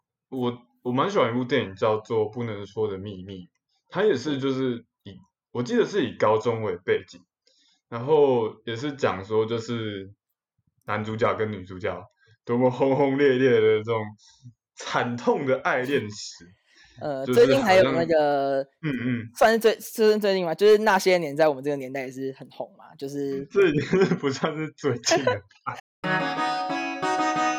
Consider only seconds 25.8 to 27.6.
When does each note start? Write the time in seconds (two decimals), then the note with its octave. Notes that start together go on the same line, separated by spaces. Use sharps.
26.04 D#3 F#3
26.19 A#3 C#4
26.37 B3 D#4
26.69 C#4 E4
27.02 D#4 F#4
27.18 B3 D#4
27.36 B3 D#4